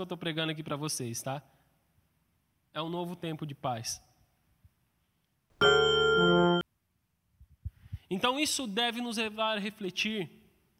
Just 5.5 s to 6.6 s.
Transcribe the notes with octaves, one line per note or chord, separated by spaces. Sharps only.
D2 G#4 A4 C#5 F#5 F6 G7
F3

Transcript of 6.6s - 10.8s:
Então isso deve nos levar a refletir